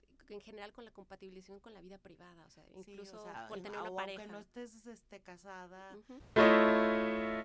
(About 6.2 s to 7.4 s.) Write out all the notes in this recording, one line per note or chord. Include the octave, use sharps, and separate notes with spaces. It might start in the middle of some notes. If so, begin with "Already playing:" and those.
A3 E4 F4 C#5 D#5 E5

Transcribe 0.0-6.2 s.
en general con la compatibilización con la vida privada, o sea, Sí, incluso o sea, con en- tener una o pareja. Aunque no estés este, casada,